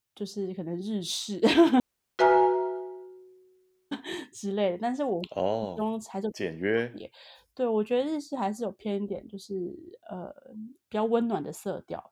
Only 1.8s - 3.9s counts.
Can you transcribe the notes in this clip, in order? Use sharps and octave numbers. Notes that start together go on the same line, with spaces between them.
F#4 B4 E5 G#5 A#5 F6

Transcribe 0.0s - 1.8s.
就是可能日式